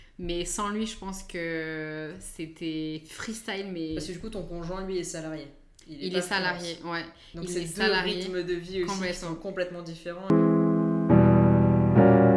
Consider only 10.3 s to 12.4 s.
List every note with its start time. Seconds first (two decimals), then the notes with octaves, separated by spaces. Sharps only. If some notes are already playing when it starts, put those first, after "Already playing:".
Already playing: E3 G#3 C4
11.09 E2 B2 G3
11.95 A#2 G3 A#3 C#4 F#4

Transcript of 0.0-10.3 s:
mais sans lui je pense que c'était freestyle mais parce que du coup ton conjoint lui est salarié il est, salarié, ouais. Donc c'est deux rythmes de vie aussi qui sont complètement différents.